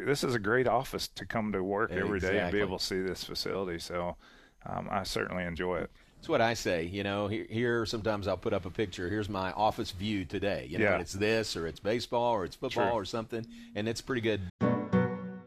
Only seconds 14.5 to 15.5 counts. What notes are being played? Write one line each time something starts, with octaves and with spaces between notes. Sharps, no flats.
B2 F#3 A3 D4
B2 F#3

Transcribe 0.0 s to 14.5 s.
This is a great office to come to work every day and be able to see this facility. So um, I certainly enjoy it. That's what I say. You know, here, here sometimes I'll put up a picture. Here's my office view today. You know, Yeah. it's this or it's baseball or it's football or something, and it's pretty good.